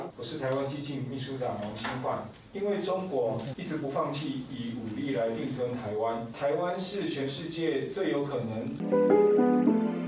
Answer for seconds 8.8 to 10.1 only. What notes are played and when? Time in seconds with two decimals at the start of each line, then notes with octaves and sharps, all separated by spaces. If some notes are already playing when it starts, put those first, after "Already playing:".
Already playing: F3 G#3 B3 D4
8.92 B4
9.10 G#4
9.38 B3
9.66 F3 A3 B3 F4 A4 D5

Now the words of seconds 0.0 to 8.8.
我是台湾基进秘书长王新焕。因为中国一直不放弃以武力来并吞台湾，台湾是全世界最有可能